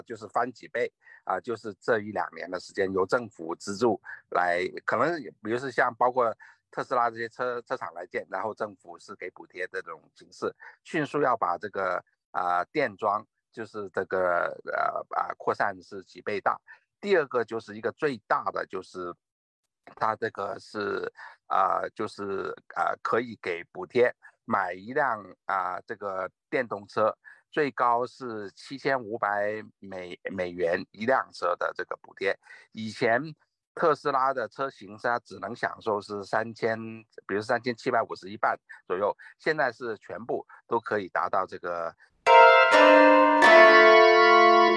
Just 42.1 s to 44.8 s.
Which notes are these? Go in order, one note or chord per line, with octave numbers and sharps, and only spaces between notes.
A#4 C5 E5 F5
D4 D#4 B4 C5
A3 B3 F4 A5 B5 C#6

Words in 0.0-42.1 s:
就是翻几倍啊，就是这一两年的时间由政府资助来，可能比如是像包括。特斯拉这些车车厂来建，然后政府是给补贴这种形式，迅速要把这个啊电桩就是这个呃啊扩散是几倍大。第二个就是一个最大的就是，它这个是啊就是啊可以给补贴买一辆啊这个电动车，最高是七千五百美美元一辆车的这个补贴。以前。特斯拉的车型它只能享受是三千，比如三千七百五十一半左右，现在是全部都可以达到这个